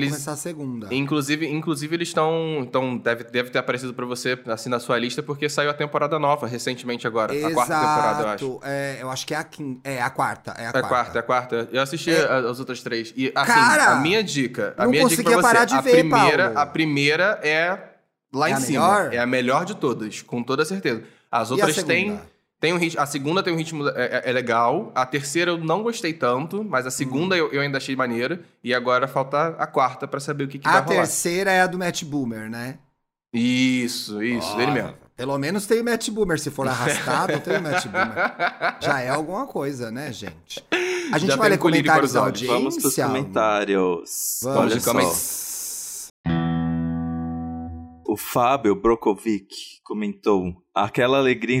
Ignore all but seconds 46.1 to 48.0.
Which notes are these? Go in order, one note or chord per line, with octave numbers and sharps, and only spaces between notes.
E2 E3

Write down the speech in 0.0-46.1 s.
vou começar a segunda. Inclusive, inclusive eles estão. Então, deve, deve ter aparecido pra você assim na sua lista, porque saiu a temporada nova recentemente agora. A quarta temporada, eu acho. Exato. É, eu acho que é a quinta. É, a quarta. É a É a quarta. quarta, é a quarta. Eu assisti É. as outras três. E, assim, Cara, a minha dica. A não minha dica pra você. parar de a ver, primeira, Paulo. A primeira é lá É em a cima. melhor? É a melhor de todas, com toda certeza. As a outras têm. Tem um ritmo, a segunda tem um ritmo é, é- é legal. A terceira eu não gostei tanto, mas a segunda eu, eu ainda achei maneira. E agora falta a quarta pra saber o que, que A vai rolar. terceira é a do Matt Boomer, né? Isso, isso, ele mesmo. Pelo menos tem o Matt Boomer. Se for arrastado, tem o Matt Boomer. Já é alguma coisa, né, gente? A gente Já vai ler comentários da para audiência. Vamos pros comentários. Vamos, Olha só. comentários.